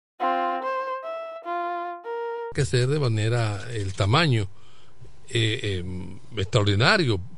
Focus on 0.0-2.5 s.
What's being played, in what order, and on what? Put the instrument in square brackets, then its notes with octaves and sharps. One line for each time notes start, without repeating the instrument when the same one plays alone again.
[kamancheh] C4 F4
C5
E5
F4
A#4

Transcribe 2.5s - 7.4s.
que ser de manera, el tamaño eh, eh, extraordinario,